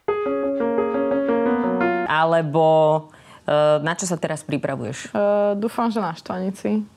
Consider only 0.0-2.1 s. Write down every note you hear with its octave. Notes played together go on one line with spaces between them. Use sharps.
G#4
C#4
C#4
A#3
G#4
C#4
C#4
A#3
B3
F#3
F4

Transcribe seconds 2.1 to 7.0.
alebo na čo sa teraz pripravuješ? Uh, dúfam, že na Štvanici.